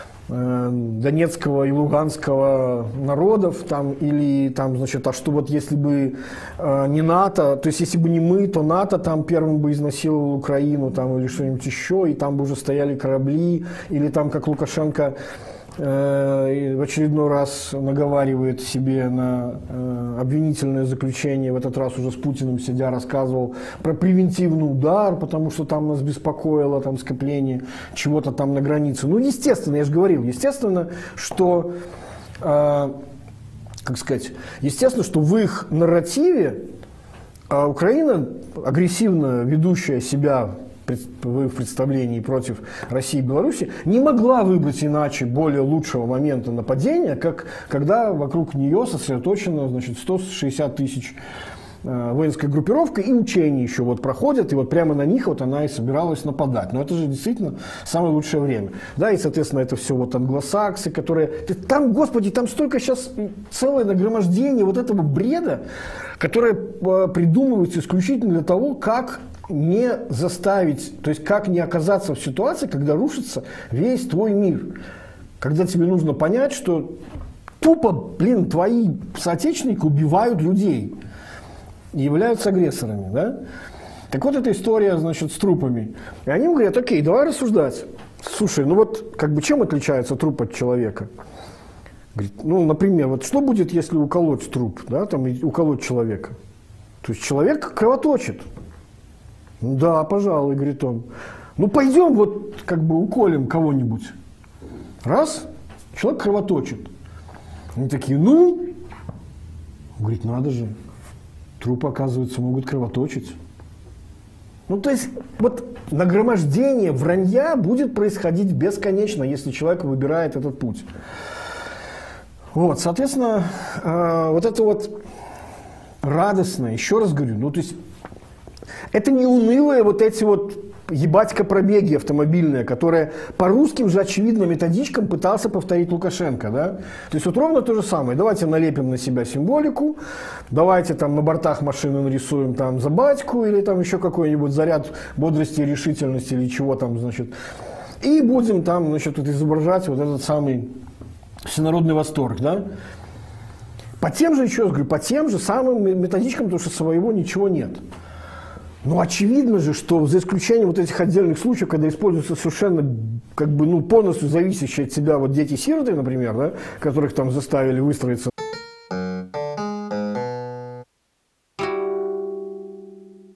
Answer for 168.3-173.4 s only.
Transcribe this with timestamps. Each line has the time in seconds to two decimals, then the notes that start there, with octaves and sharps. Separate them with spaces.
168.38 A4
168.53 A#4
168.91 F#2
169.34 D3
169.58 G#3
169.91 G#2
170.15 B2
171.59 G3 E4 F#4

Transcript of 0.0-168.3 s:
Э, донецкого и луганского народов, там, или там, значит, а что вот если бы э, не НАТО, то есть если бы не мы, то НАТО там первым бы изнасиловал Украину, там, или что-нибудь еще, и там бы уже стояли корабли, или там, как Лукашенко в очередной раз наговаривает себе на э, обвинительное заключение, в этот раз уже с Путиным сидя рассказывал про превентивный удар, потому что там нас беспокоило там, скопление чего-то там на границе. Ну, естественно, я же говорил, естественно, что, э, как сказать, естественно, что в их нарративе Украина, агрессивно ведущая себя в представлении против России и Беларуси, не могла выбрать иначе более лучшего момента нападения, как когда вокруг нее сосредоточено значит, 160 тысяч э, воинская группировка и учения еще вот проходят, и вот прямо на них вот она и собиралась нападать. Но это же действительно самое лучшее время. Да, и, соответственно, это все вот англосаксы, которые... Там, господи, там столько сейчас целое нагромождение вот этого бреда, которое э, придумывается исключительно для того, как не заставить, то есть как не оказаться в ситуации, когда рушится весь твой мир. Когда тебе нужно понять, что тупо, блин, твои соотечественники убивают людей являются агрессорами, да? Так вот эта история, значит, с трупами. И они говорят, окей, давай рассуждать. Слушай, ну вот, как бы чем отличается труп от человека? Говорит, ну, например, вот что будет, если уколоть труп, да, там, уколоть человека? То есть человек кровоточит, да, пожалуй, говорит он. Ну, пойдем вот как бы уколем кого-нибудь. Раз, человек кровоточит. Они такие, ну, говорит, надо же, трупы, оказывается, могут кровоточить. Ну, то есть, вот нагромождение вранья будет происходить бесконечно, если человек выбирает этот путь. Вот, соответственно, э, вот это вот радостное, еще раз говорю, ну, то есть это не унылые вот эти вот ебатька пробеги автомобильные, которые по русским же, очевидно, методичкам пытался повторить Лукашенко, да? То есть вот ровно то же самое. Давайте налепим на себя символику, давайте там на бортах машины нарисуем там за батьку или там еще какой-нибудь заряд бодрости и решительности или чего там, значит. И будем там, значит, вот изображать вот этот самый всенародный восторг, да? По тем же, еще раз говорю, по тем же самым методичкам, потому что своего ничего нет. Ну, очевидно же, что за исключением вот этих отдельных случаев, когда используются совершенно, как бы, ну, полностью зависящие от себя вот дети-сироты, например, да, которых там заставили выстроиться